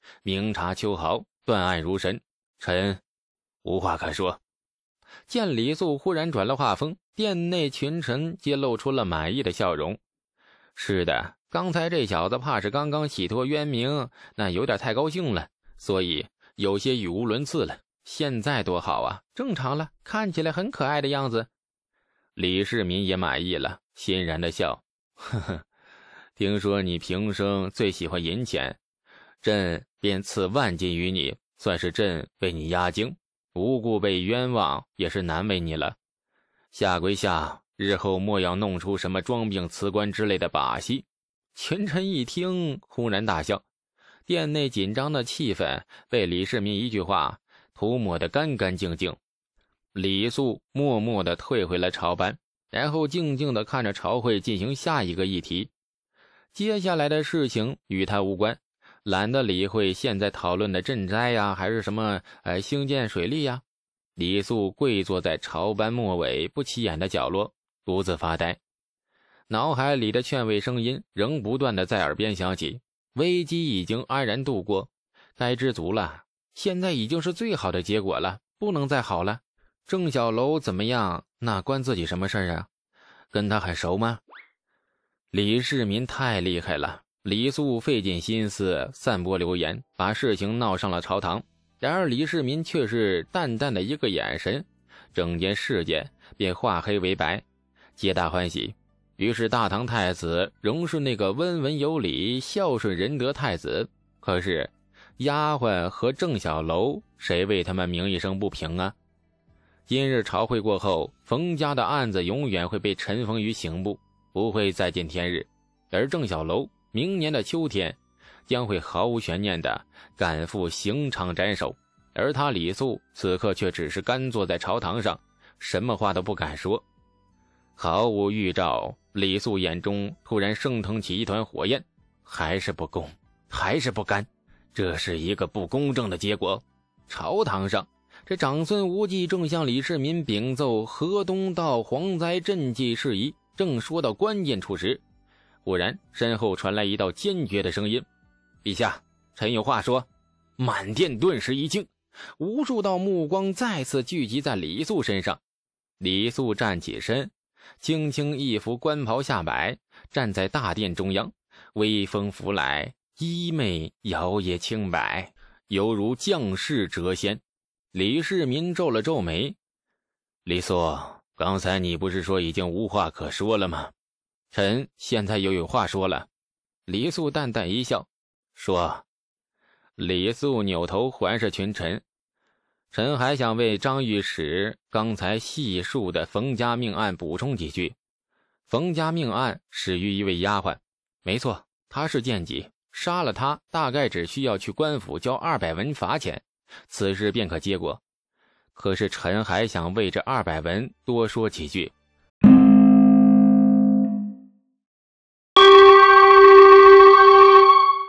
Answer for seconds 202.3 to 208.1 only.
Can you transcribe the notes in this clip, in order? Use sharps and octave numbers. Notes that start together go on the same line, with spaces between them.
G#3 C4
G4 C#6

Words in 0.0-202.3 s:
明察秋毫，断案如神，臣无话可说。见李素忽然转了话锋，殿内群臣皆露出了满意的笑容。是的，刚才这小子怕是刚刚洗脱冤名，那有点太高兴了，所以有些语无伦次了。现在多好啊，正常了，看起来很可爱的样子。李世民也满意了，欣然的笑，呵呵。听说你平生最喜欢银钱，朕便赐万金于你，算是朕为你压惊。无故被冤枉，也是难为你了。下归下，日后莫要弄出什么装病辞官之类的把戏。群臣一听，轰然大笑。殿内紧张的气氛被李世民一句话涂抹得干干净净。李肃默默地退回了朝班，然后静静地看着朝会进行下一个议题。接下来的事情与他无关，懒得理会现在讨论的赈灾呀，还是什么呃兴建水利呀。李素跪坐在朝班末尾不起眼的角落，独自发呆，脑海里的劝慰声音仍不断的在耳边响起。危机已经安然度过，该知足了。现在已经是最好的结果了，不能再好了。郑小楼怎么样？那关自己什么事啊？跟他很熟吗？李世民太厉害了，李肃费尽心思散播流言，把事情闹上了朝堂。然而李世民却是淡淡的一个眼神，整件事件便化黑为白，皆大欢喜。于是大唐太子仍是那个温文有礼、孝顺仁德太子。可是丫鬟和郑小楼，谁为他们鸣一声不平啊？今日朝会过后，冯家的案子永远会被尘封于刑部。不会再见天日，而郑小楼明年的秋天将会毫无悬念地赶赴刑场斩首，而他李肃此刻却只是干坐在朝堂上，什么话都不敢说。毫无预兆，李肃眼中突然升腾起一团火焰，还是不公，还是不甘，这是一个不公正的结果。朝堂上，这长孙无忌正向李世民禀奏河东道蝗灾赈济事宜。正说到关键处时，忽然身后传来一道坚决的声音：“陛下，臣有话说。”满殿顿时一惊，无数道目光再次聚集在李肃身上。李肃站起身，轻轻一拂官袍下摆，站在大殿中央，微风拂来，衣袂摇曳轻摆，犹如将士谪仙。李世民皱了皱眉：“李肃。”刚才你不是说已经无话可说了吗？臣现在又有话说了。李肃淡淡一笑，说：“李肃扭头环视群臣，臣还想为张御史刚才细述的冯家命案补充几句。冯家命案始于一位丫鬟，没错，她是贱籍，杀了她大概只需要去官府交二百文罚钱，此事便可结果。”可是臣还想为这二百文多说几句。